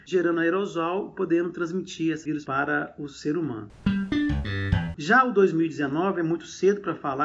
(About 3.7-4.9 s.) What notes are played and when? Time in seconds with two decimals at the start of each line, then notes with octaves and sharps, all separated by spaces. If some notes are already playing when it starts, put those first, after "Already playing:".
3.86 G3
4.12 D4
4.29 C#2
4.44 G2
4.72 E2